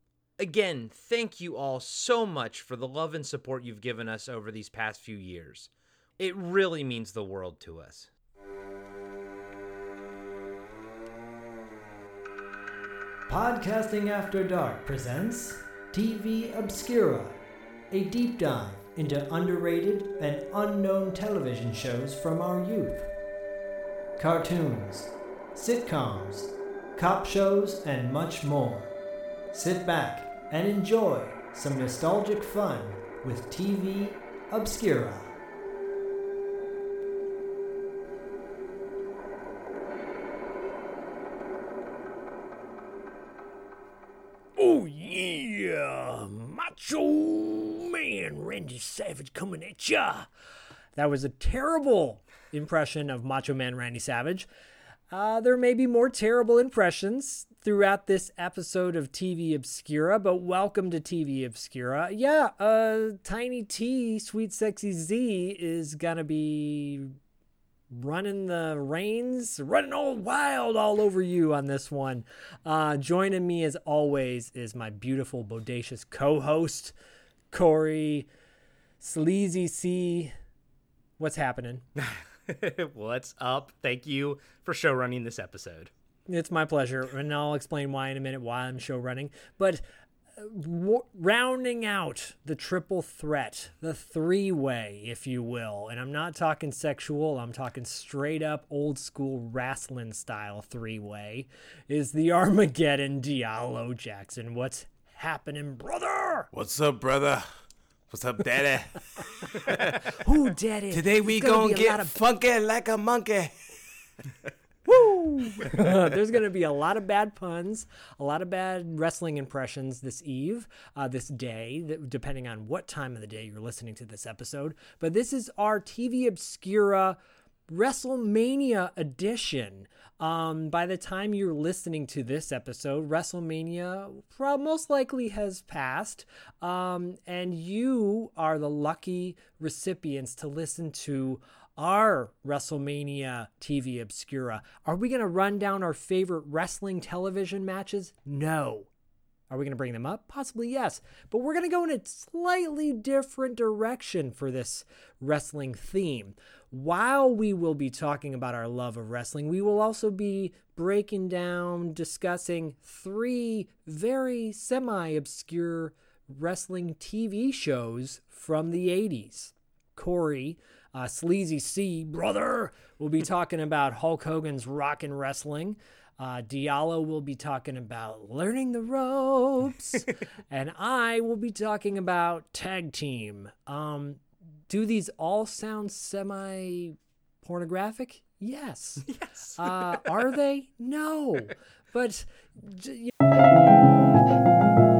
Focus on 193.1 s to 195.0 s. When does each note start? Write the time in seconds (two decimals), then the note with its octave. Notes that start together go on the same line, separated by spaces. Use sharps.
193.20 C#3 E5
193.32 E5
193.37 C4 F5
193.44 E5
193.51 E3 F5
193.67 G#3 G5
193.83 C#3
193.98 C4
194.14 A#2 G#5
194.30 C4 F5
194.45 F3 F5
194.61 G#3 F5
194.77 A#2 E5